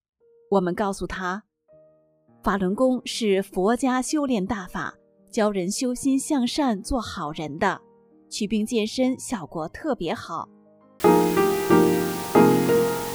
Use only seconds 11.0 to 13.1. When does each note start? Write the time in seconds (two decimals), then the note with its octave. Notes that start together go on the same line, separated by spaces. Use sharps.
11.04 F3 A#3 D#4 G#4
11.37 G4
11.70 F3 A#3 D#4 G4
12.35 C3 F3 A#3 D#4 G#4
12.69 A#4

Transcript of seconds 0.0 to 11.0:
我们告诉她，法轮功是佛家修炼大法，教人修心向善，做好人的，祛病健身效果特别好。